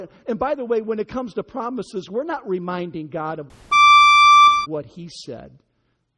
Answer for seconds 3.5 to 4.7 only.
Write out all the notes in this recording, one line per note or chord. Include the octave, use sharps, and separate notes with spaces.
D6